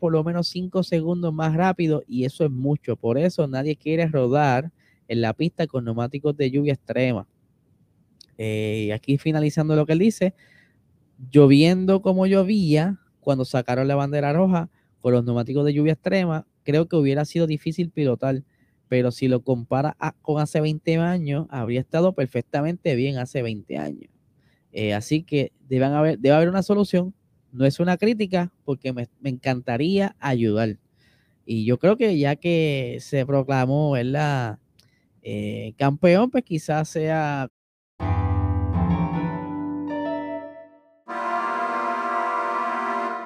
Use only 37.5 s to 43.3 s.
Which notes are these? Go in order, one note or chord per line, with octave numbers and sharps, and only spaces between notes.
E2 G2 B3 G4 D6 C7
D2 E3 F3 C4
G4 C#5 A#5
D4 E4 B4
D5 A#5
E5
G3 A#3 B3 E4 F4